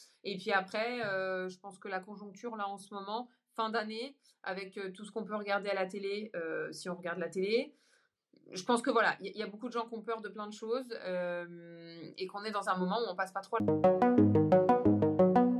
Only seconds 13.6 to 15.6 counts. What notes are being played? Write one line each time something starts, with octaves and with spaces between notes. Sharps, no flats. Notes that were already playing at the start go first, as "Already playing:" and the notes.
Already playing: G#2
D#3
F#3
B3
G#2
D#3
F#3
B3
G#2
D#3
F#3
B3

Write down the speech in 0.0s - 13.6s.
Et puis après, je pense que la conjoncture, là, en ce moment, fin d'année avec euh, tout ce qu'on peut regarder à la télé, euh, si on regarde la télé. Je pense que voilà, il y, a beaucoup de gens qui ont peur de plein de choses euh, et qu'on est dans un moment où on passe pas trop à